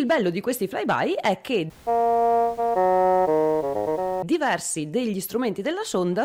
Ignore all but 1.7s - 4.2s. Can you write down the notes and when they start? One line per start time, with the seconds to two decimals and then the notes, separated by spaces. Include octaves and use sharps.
1.87 A#3
2.58 A#3
2.76 F#3
3.27 D#3
3.62 C#3
3.75 G#2
3.87 D#3
3.97 F#3